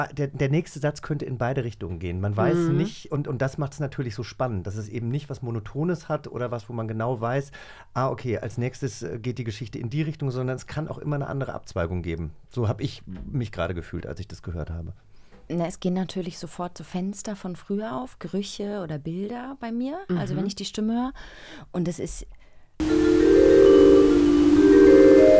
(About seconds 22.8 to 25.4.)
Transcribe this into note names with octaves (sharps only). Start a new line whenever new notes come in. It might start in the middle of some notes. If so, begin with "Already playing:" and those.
Already playing: D#4
F4 A4
F4 A4
G4 A#4
A4 C5
G4 A#4
D4
D4
F4
D4
D#4
D#4 G4
G4 A#4
A4 C5
A4 C5
C5 D#5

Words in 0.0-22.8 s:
der, der nächste Satz könnte in beide Richtungen gehen. Man weiß nicht, und, und das macht es natürlich so spannend, dass es eben nicht was Monotones hat oder was, wo man genau weiß, ah, okay, als nächstes äh, geht die Geschichte in die Richtung, sondern es kann auch immer eine andere Abzweigung geben. So habe ich mich gerade gefühlt, als ich das gehört habe. Na, es gehen natürlich sofort so Fenster von früher auf, Gerüche oder Bilder bei mir, also wenn ich die Stimme höre. Und es ist